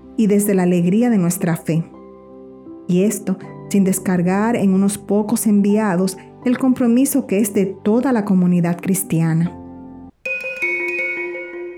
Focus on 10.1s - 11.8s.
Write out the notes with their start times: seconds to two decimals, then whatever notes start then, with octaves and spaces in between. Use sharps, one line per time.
10.25 C5 D#7
10.41 C5 D#7
10.57 D#7
10.62 F4 C#7
10.80 F4
10.88 D#7
10.99 C5 C#7
11.17 F4
11.35 C5
11.53 F4